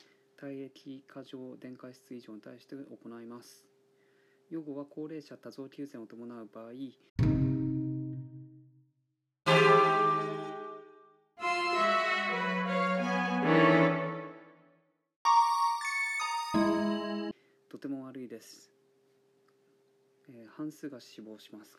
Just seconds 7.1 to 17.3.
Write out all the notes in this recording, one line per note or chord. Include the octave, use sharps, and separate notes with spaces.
C3 D#4
D#3 G#3 G4
F4 F5 C6 E6
G#3 F#4 E5
F#3 B4
C#5 F5
B3 G#5
D#3 E3 C#4 D4 E4 A4
A#5 C#6 D6
A6 C#7
A#5 D#6
G#3 E4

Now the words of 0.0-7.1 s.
体液過剰電解質異常に対して行います。予後は高齢者多臓器不全を伴う場合